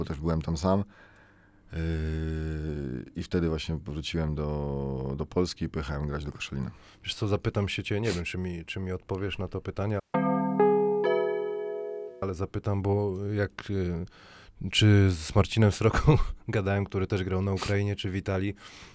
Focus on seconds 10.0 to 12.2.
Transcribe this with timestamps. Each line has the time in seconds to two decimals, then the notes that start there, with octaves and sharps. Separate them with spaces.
10.14 D#3 G3 C4
10.60 G#4
11.04 F#4 B4 E5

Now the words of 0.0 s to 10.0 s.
bo też byłem tam sam. Yy, I wtedy właśnie wróciłem do, do Polski i pojechałem grać do Koszalina. Wiesz co, zapytam się cię, nie wiem, czy mi, czy mi odpowiesz na to pytanie,